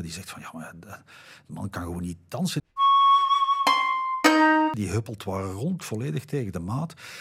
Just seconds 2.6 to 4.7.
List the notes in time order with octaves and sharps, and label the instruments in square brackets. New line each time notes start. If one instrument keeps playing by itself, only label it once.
[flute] C#6
[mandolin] C6
D#4 G6
[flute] A#5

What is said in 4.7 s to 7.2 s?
Die huppelt waar rond, volledig tegen de maat.